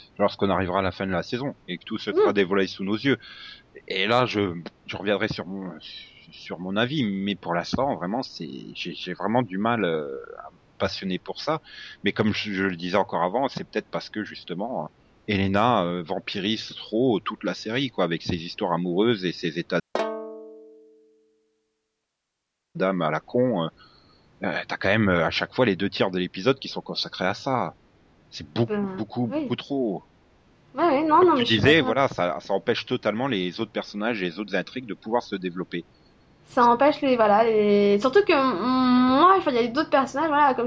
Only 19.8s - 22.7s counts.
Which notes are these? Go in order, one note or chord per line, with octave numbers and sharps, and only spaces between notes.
A3 D#4